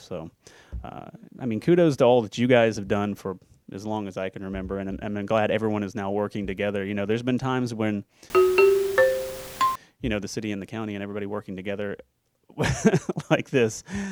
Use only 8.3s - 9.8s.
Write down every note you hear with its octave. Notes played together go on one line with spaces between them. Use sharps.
F#4
G4
C5
C6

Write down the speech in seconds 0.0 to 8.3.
So, uh, I mean, kudos to all that you guys have done for as long as I can remember, and I'm, I'm glad everyone is now working together. You know, there's been times when,